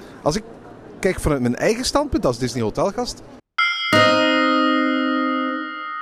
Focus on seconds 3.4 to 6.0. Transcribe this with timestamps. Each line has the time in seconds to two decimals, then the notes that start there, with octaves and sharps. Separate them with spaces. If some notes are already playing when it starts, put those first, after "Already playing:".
3.58 E6 F6 C7
3.93 C4 D#4 D#6 F#6 A#6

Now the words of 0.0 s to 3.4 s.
Als ik kijk vanuit mijn eigen standpunt als Disney-hotelgast,